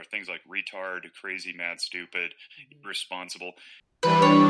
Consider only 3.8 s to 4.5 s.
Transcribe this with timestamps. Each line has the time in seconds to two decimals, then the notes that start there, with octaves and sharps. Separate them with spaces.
4.03 E3 G3 D4 B4
4.22 C#5